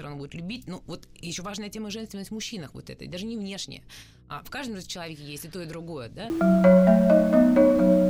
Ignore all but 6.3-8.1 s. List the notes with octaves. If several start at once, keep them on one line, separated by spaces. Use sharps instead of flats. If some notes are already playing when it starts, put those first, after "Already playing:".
Already playing: E4
F#3
F#3 C#5
A3 E5
D#4 D#5
B3 D#5
D#4 C#5
F#3 C#5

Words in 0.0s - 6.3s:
равно будут любить. Ну, вот еще важная тема женственность в мужчинах вот это, даже не внешне. А в каждом человеке есть и то, и другое, да?